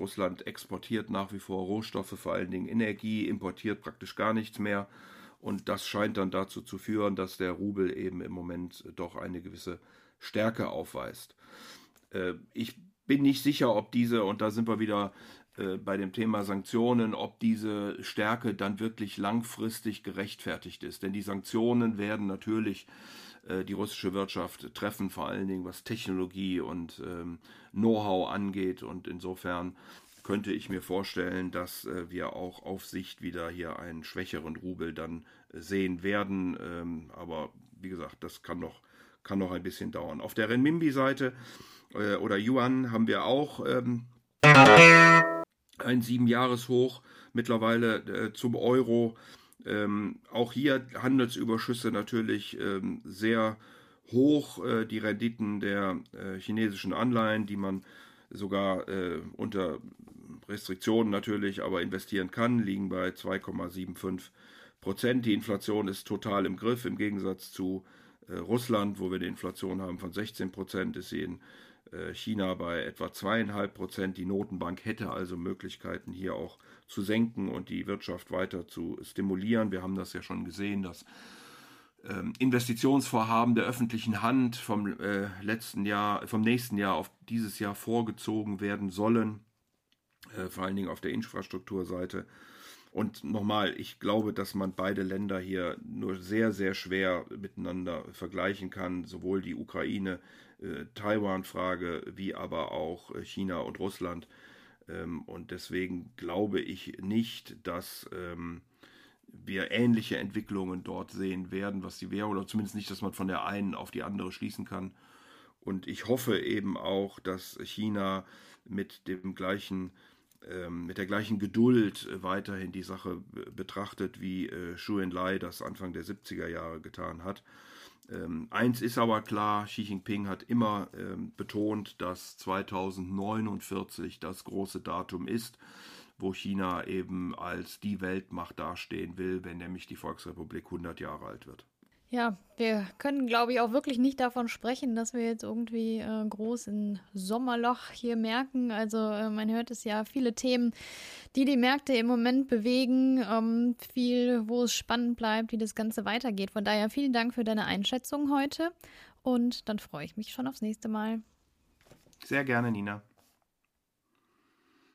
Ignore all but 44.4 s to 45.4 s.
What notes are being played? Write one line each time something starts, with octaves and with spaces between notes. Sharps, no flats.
D3
C3
G#2
E3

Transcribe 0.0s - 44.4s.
Russland exportiert nach wie vor Rohstoffe, vor allen Dingen Energie, importiert praktisch gar nichts mehr. Und das scheint dann dazu zu führen, dass der Rubel eben im Moment doch eine gewisse Stärke aufweist. Äh, ich bin nicht sicher, ob diese, und da sind wir wieder äh, bei dem Thema Sanktionen, ob diese Stärke dann wirklich langfristig gerechtfertigt ist. Denn die Sanktionen werden natürlich äh, die russische Wirtschaft treffen, vor allen Dingen was Technologie und ähm, Know-how angeht. Und insofern könnte ich mir vorstellen, dass äh, wir auch auf Sicht wieder hier einen schwächeren Rubel dann äh, sehen werden. Ähm, aber wie gesagt, das kann noch, kann noch ein bisschen dauern. Auf der Renminbi-Seite oder Yuan haben wir auch ähm,